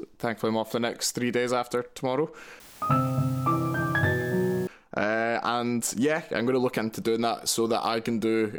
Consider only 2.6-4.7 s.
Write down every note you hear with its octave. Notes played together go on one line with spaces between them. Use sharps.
D#6
C3 E6
C3
E3 D6
E3 G6
G#6
B2 A6
F#3